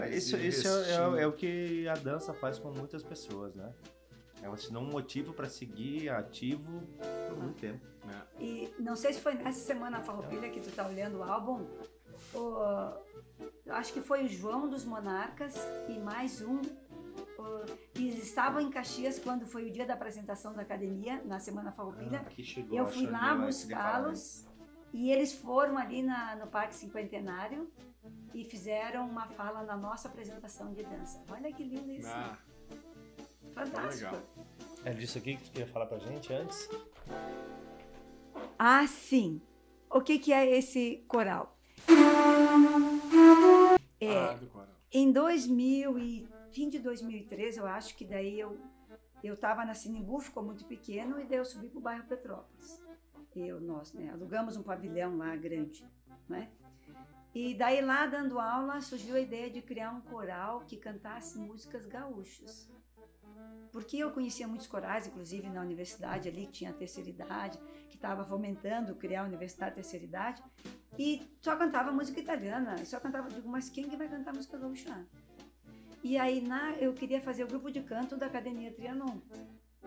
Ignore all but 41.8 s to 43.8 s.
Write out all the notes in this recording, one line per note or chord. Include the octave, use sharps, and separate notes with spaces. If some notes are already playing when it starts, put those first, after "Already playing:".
E4
D4
E4
F#4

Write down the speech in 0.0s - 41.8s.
Cara, isso isso é, é- é o que a dança faz com muitas pessoas, né? Ela te dá um motivo pra seguir ativo Por muito tempo. É. E não sei se foi nessa semana Farroupilha que tu tá olhando o álbum. o- acho que foi o João dos Monarcas e mais um. que estavam em Caxias quando foi o dia da apresentação da academia, na Semana Farroupilha. Chegou Eu fui lá buscá-los e eles foram ali na- no Parque Cinquentenário e fizeram uma fala na nossa apresentação de dança. Olha que lindo isso. Ah, Fantástico. legal. É disso aqui que tu queria falar pra gente antes? Ah, sim. O que, que é esse coral?